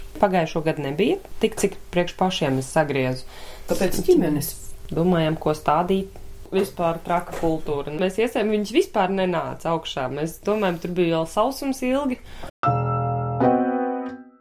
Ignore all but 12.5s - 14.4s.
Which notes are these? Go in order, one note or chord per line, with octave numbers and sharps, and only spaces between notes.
E1 F5 E6
B3 C4 F#4 B4 D#5 G5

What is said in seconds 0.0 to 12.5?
Pagājušo gadu nebija, tik cik priekš pašiem es sagriezu. Kāpēc ģimenes? Domājam, ko stādīt. Vispār traka kultūra. Mēs iesējām, viņas vispār nenāca augšā. Mēs domājam, tur bija jau sausums ilgi.